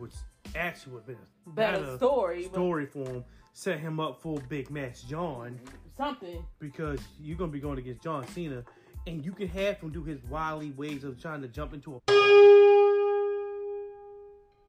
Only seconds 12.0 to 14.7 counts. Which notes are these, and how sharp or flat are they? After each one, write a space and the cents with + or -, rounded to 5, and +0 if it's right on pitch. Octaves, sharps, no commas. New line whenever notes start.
G#4 -30